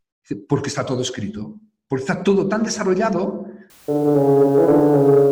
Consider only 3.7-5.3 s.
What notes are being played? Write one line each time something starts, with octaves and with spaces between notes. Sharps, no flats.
D3
D3
C#3
C#3
E3
D3
C#3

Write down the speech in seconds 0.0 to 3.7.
Porque está todo escrito, porque está todo tan desarrollado